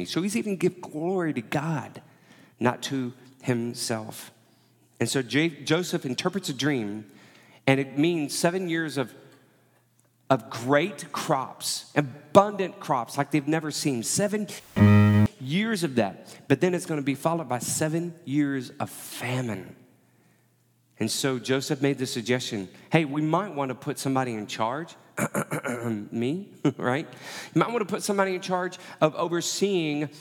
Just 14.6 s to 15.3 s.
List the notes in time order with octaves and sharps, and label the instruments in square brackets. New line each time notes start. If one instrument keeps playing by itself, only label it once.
[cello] G#2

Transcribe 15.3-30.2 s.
years of that. But then it's going to be followed by seven years of famine. And so Joseph made the suggestion hey, we might want to put somebody in charge. me, right? You might want to put somebody in charge of overseeing